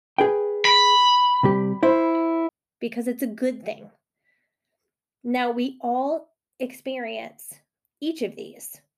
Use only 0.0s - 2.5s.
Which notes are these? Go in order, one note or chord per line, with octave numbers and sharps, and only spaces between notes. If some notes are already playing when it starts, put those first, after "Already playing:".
G#4 B4 G5
B5
C3 G3 G4
E4 C5